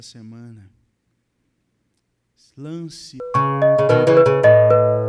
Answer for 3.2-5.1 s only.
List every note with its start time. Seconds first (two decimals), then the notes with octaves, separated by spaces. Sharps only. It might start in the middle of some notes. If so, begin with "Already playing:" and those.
Already playing: B4
3.34 C#3 C#6
3.62 D#5
3.78 C#3
3.89 B2 D#3 B4
4.07 C#3 E3
4.17 B4
4.26 C#3
4.43 A2 D#5
4.70 B4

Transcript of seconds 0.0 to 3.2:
semana. Lance